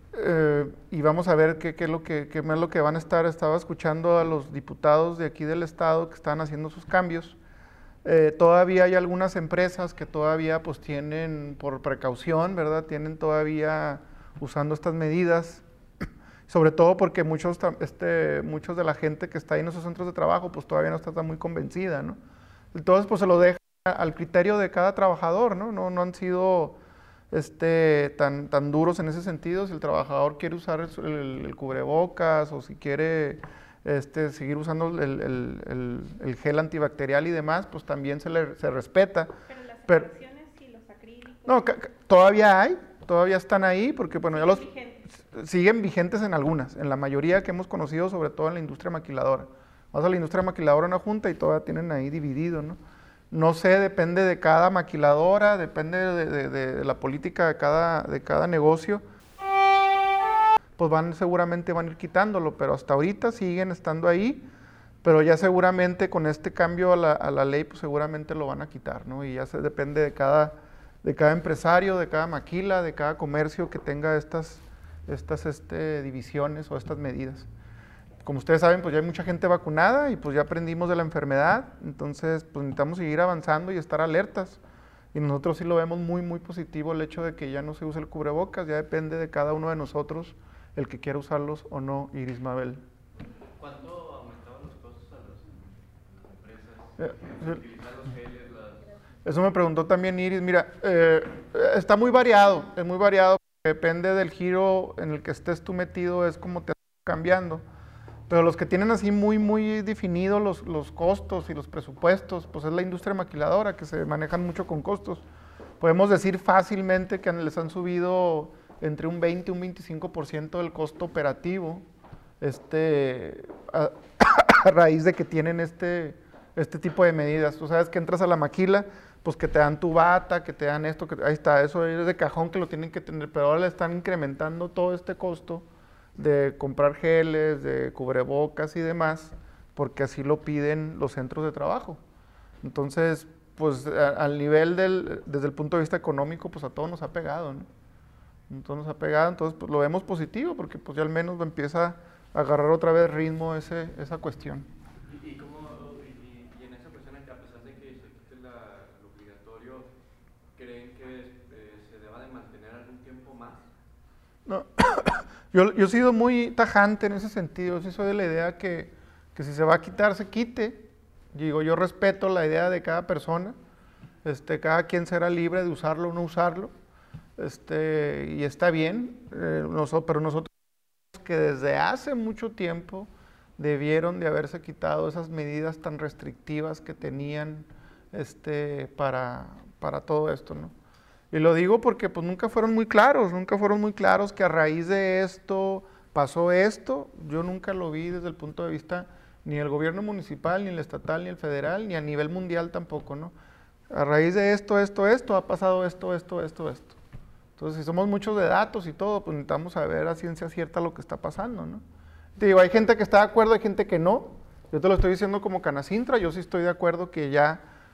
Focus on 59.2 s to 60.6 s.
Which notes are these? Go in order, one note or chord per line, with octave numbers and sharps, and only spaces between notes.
G4
A4